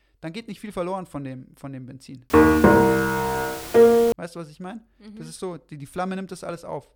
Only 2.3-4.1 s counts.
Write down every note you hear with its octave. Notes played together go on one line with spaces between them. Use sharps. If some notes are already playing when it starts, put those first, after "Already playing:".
D#2
C2
A#3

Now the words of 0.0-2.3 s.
dann geht nicht viel verloren von dem, von dem Benzin.